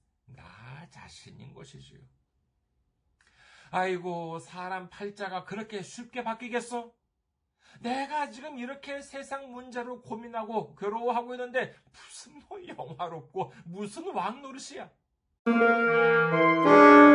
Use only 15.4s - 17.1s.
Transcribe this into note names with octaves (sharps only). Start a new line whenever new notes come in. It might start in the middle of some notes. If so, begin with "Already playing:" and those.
A#3 F5
A#4
E3 A#3
E3 C6
B2 G#3 C#4 D4 G#4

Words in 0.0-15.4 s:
나 자신인 것이지요. 아이고, 사람 팔자가 그렇게 쉽게 바뀌겠어? 내가 지금 이렇게 세상 문제로 고민하고 괴로워하고 있는데 무슨 뭐 영화롭고 무슨 왕 노릇이야.